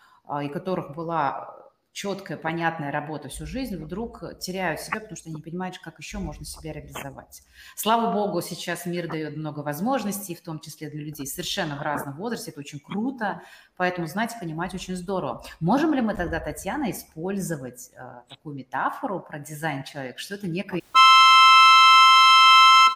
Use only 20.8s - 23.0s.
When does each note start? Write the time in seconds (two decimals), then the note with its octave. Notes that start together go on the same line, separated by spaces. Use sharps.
20.95 C6 E6